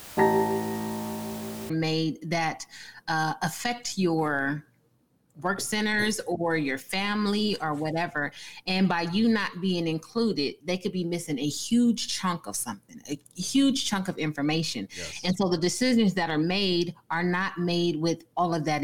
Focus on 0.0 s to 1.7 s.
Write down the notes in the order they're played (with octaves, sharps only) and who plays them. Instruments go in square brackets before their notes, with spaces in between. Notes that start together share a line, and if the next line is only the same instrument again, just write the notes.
[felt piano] A1 G4 A5 A#5 A#6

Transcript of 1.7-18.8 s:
made that uh, affect your work centers or your family or whatever. And by you not being included, they could be missing a huge chunk of something, a huge chunk of information. Yes. And so the decisions that are made are not made with all of that